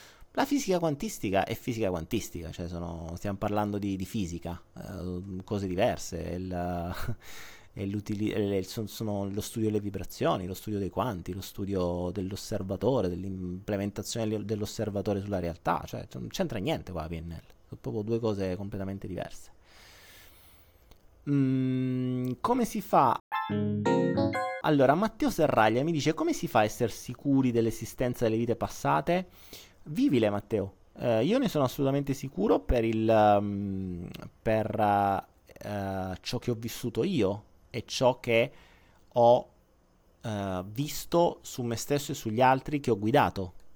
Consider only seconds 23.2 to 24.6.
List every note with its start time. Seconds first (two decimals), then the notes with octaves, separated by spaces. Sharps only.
23.32 G#5 A5 C6 E6 A6
23.49 G#2 D3 G#3
23.85 C#3 F3 G#3 C4 A#4 A#6
24.14 G2 A#2 C#4 E4
24.33 C5 F#5 G#6 C7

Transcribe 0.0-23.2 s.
La fisica quantistica è fisica quantistica, cioè sono, stiamo parlando di, di fisica, eh, cose diverse. Il, sono, sono lo studio delle vibrazioni, lo studio dei quanti, lo studio dell'osservatore, dell'implementazione dell'osservatore sulla realtà, cioè non c'entra niente qua la PNL, sono proprio due cose completamente diverse. Mm, come si fa?